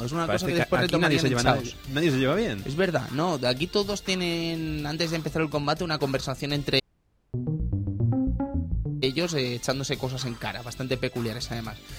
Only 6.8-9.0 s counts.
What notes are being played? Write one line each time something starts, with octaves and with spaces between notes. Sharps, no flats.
B2
D#3
A#1
G2
G2
A#2
C4
A#1
C#4
E2
A1
D3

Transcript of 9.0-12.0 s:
ellos, eh, echándose cosas en cara, bastante peculiares además.